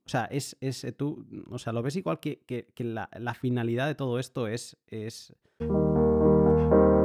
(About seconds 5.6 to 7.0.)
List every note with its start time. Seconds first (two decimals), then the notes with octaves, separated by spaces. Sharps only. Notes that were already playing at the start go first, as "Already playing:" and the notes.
Already playing: D#2
5.70 D#3 G3
5.96 D#2
6.21 D#3 G3
6.46 D#2
6.71 D#3 G3 C4